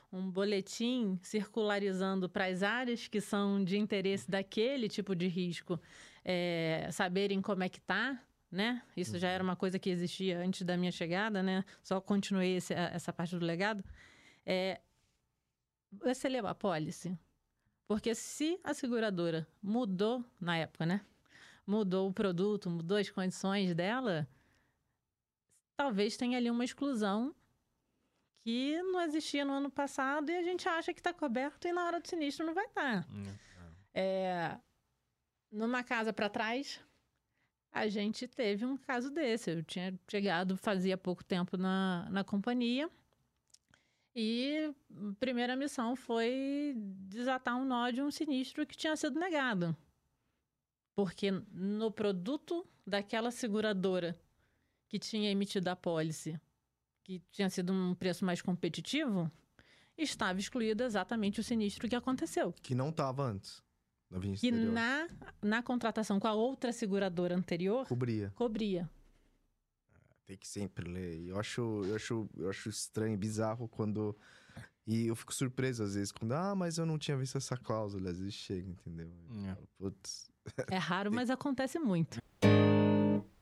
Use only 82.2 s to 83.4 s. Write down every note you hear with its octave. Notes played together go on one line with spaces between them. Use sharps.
G#2 D#3 G#3 D4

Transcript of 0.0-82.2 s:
um boletim circularizando para as áreas que são de interesse daquele tipo de risco, é, saberem como é que tá, né? Isso já era uma coisa que existia antes da minha chegada, né? Só continuei esse- essa parte do legado. É, você leu a pólice? Porque se a seguradora mudou na época, né? Mudou o produto, mudou as condições dela, talvez tenha ali uma exclusão que não existia no ano passado e a gente acha que está coberto e na hora do sinistro não vai estar. É, numa casa para trás, a gente teve um caso desse. Eu tinha chegado fazia pouco tempo na, na companhia e a primeira missão foi desatar um nó de um sinistro que tinha sido negado. Porque no produto daquela seguradora que tinha emitido a pólice, que tinha sido um preço mais competitivo, estava excluído exatamente o sinistro que aconteceu. Que não estava antes. Na Que na, na contratação com a outra seguradora anterior, Cobria. cobria. Tem que sempre ler. E Eu acho, eu acho, eu acho estranho, bizarro quando. E eu fico surpreso às vezes quando, ah, mas eu não tinha visto essa cláusula. Às vezes chega, entendeu? Eu É. falo, Putz. É raro, mas acontece muito.